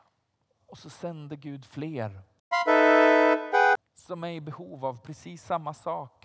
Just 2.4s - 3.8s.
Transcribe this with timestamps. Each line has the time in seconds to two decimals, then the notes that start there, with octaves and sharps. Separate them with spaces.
2.52 F5 B5 C6
2.67 D#4 A4 B4 E5
3.53 G#4 B4 F#5 G5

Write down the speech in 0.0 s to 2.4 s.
Och så sänder Gud fler